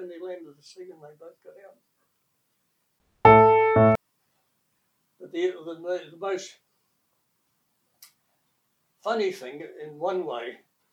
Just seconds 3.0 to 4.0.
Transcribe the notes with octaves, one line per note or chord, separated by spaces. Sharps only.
A2 A4
A2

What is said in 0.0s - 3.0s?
And they landed the sea and they both got out.